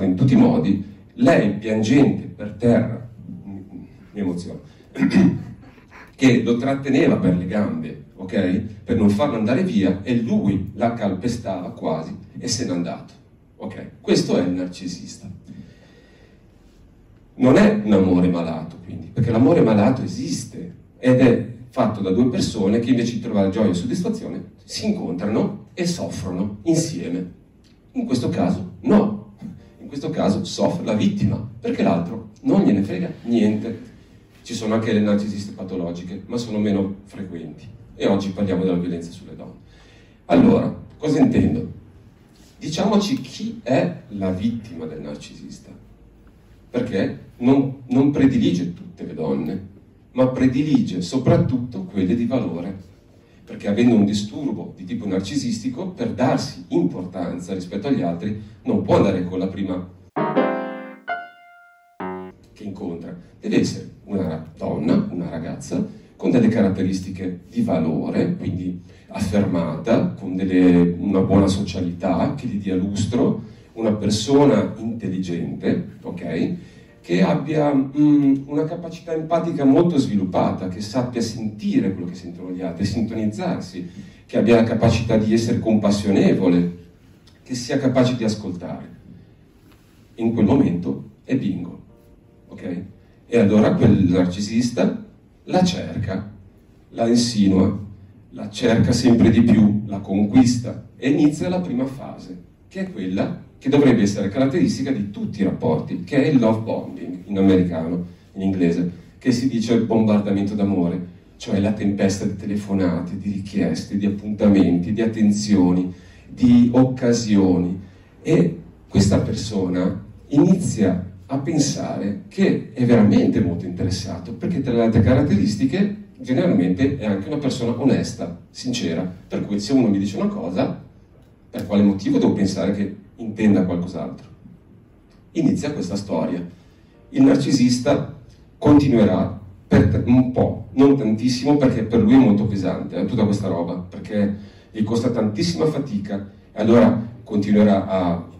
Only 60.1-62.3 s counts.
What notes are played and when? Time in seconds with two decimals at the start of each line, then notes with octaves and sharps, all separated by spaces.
60.16 D3 D#3 F#3 G#3 A3 D#4
60.34 F#3 G#3 C4 D4 E4
61.08 F5 F#6
62.00 F#2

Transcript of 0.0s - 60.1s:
in tutti i modi, lei piangente per terra, mi emoziona, che lo tratteneva per le gambe, ok? Per non farlo andare via e lui la calpestava quasi e se n'è andato, ok? Questo è il narcisista. Non è un amore malato, quindi, perché l'amore malato esiste ed è fatto da due persone che invece di trovare gioia e soddisfazione si incontrano e soffrono insieme. In questo caso no, in questo caso soffre la vittima, perché l'altro non gliene frega niente ci sono anche le narcisiste patologiche, ma sono meno frequenti. E oggi parliamo della violenza sulle donne. Allora, cosa intendo? Diciamoci chi è la vittima del narcisista, perché non, non predilige tutte le donne, ma predilige soprattutto quelle di valore, perché avendo un disturbo di tipo narcisistico, per darsi importanza rispetto agli altri, non può andare con la prima